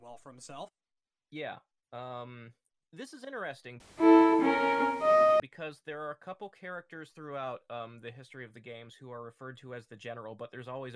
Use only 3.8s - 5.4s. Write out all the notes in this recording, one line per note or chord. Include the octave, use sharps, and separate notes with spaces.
E4 A4
C#4 A#4
D#5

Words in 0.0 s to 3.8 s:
well for himself. Yeah. Um, this is interesting